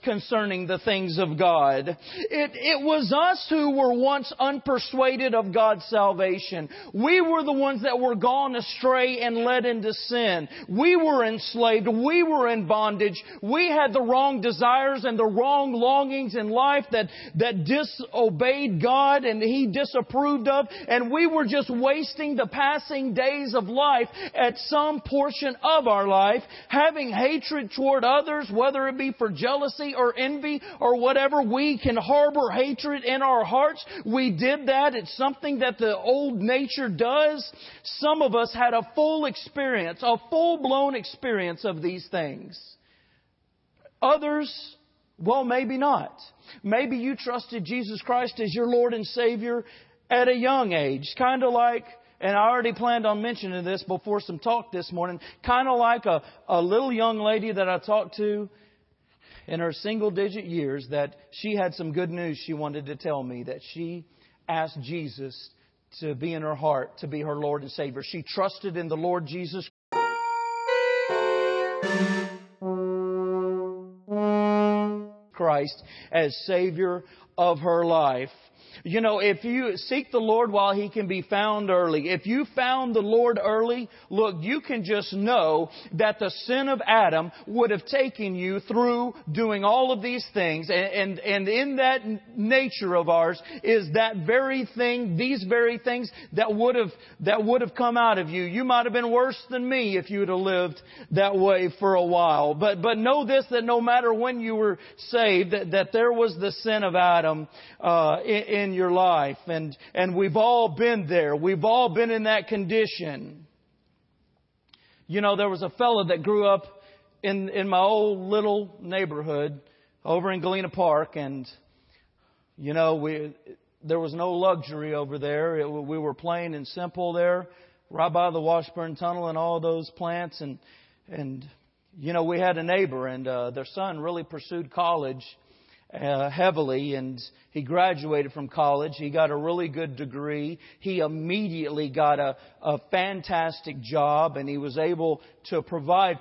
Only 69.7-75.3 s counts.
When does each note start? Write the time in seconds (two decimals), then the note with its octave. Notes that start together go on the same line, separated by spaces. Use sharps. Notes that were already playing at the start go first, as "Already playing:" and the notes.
69.92 A#4 A#5 D7
70.68 B4 C5
71.09 A3 F#4
71.82 F#3 G3 D5 A#5
72.63 F#3
74.10 G#3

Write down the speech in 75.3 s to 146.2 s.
Christ as Savior of her life. You know, if you seek the Lord while He can be found early, if you found the Lord early, look, you can just know that the sin of Adam would have taken you through doing all of these things. And, and, and in that nature of ours is that very thing, these very things that would have, that would have come out of you. You might have been worse than me if you would have lived that way for a while. But, but know this, that no matter when you were saved, that, that there was the sin of Adam, uh, in, in your life. And, and we've all been there. We've all been in that condition. You know, there was a fellow that grew up in, in my old little neighborhood over in Galena Park and, you know, we, there was no luxury over there. It, we were plain and simple there, right by the Washburn Tunnel and all those plants and, and, you know, we had a neighbor and, uh, their son really pursued college uh, heavily and he graduated from college. He got a really good degree. He immediately got a, a fantastic job and he was able to provide